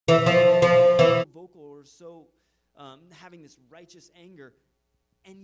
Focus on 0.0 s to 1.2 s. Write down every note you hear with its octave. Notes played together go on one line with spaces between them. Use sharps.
E3
F3
F3
E3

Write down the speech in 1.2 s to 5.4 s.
vocal or so um, having this righteous anger, and